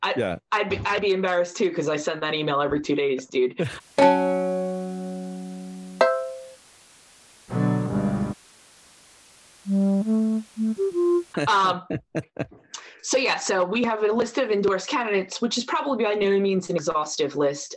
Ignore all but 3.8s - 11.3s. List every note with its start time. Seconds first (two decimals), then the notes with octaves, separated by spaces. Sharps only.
3.98 F#3 C#4 C#5 A5
6.01 C5 E5
7.49 B2 D3 F#3
7.88 G1 C#2 G2 B2
9.66 G3
10.05 A3
10.57 A3
10.78 G4
10.93 F4